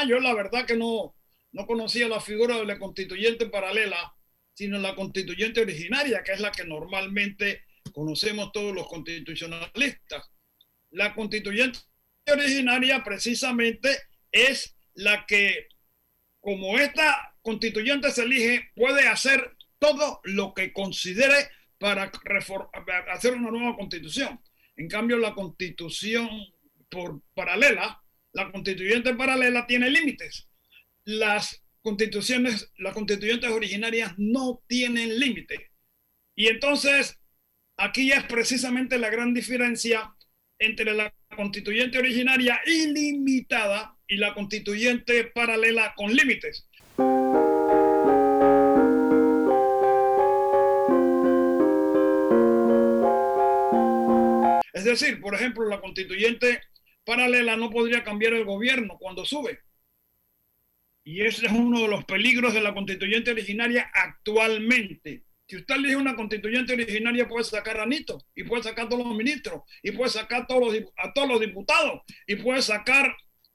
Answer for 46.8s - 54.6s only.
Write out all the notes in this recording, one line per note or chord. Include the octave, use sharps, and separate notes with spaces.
C4 G4 C5 G5
D#4 G4 A#4 D#5 G#5
D#4 G4 A#4 D#5 G#5
C#4 G#4 C#5 G5
C#4 G#4 C#5 G5
C4 D#4 A#4
C4 D#4 A#4
G4 C5 G5
G4 C5 G5
G4 C#5 G#5
G4 C#5 G#5
C4 F4 C5
C4 F4 C5
D#4 G4 C5
D#4 G4 C5
A#3 F4 A#4 C#5
A#3 F4 A#4 C#5
G4 C5 F5 G#5
G4 C5 F5 G#5
A#3 F4 C5 G5
A#3 F4 C5 G5
C5 F5 G#5